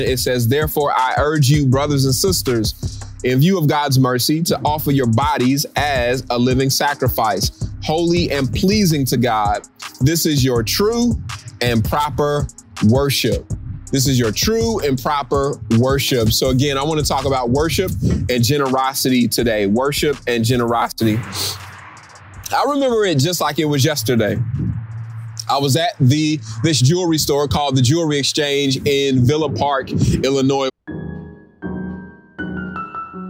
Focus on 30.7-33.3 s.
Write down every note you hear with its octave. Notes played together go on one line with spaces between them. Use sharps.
E1 D#2 D#3 F#3 G#6
E1 D#2 D#3 F#3 G6
E1 D#2 D#3 F#3 F#6
F6
E6
E6
F#3